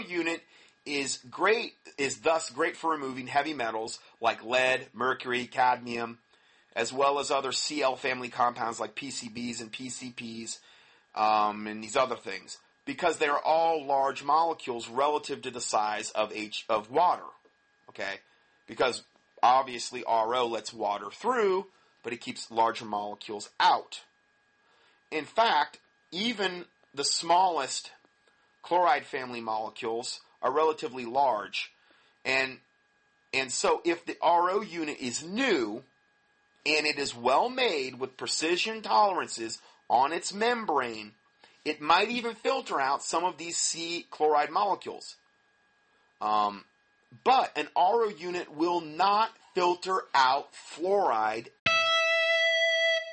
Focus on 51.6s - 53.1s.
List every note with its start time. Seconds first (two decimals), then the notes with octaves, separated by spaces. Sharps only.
51.67 E5